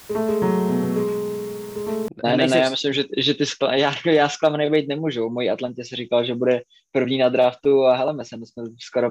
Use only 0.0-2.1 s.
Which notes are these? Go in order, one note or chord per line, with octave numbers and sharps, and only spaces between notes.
G#3
A3
G#3
F#3
B2
B2
G#3
G#3
A3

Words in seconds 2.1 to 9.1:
ne, ne, ne já myslím, že, že ty skla, já, já zklamaný být nemůžu. Mojí Atlantě se říkal, že bude první na draftu a hele, my jsme, jsme skoro